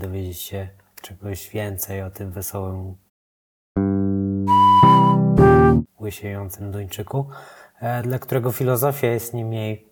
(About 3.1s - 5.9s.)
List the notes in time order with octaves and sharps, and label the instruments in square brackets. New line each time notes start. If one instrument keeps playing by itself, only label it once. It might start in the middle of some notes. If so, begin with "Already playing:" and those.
[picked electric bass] G2
[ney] B5
[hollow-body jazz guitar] C3 E3 G3
[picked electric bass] D#2 A#2 C#3 [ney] G4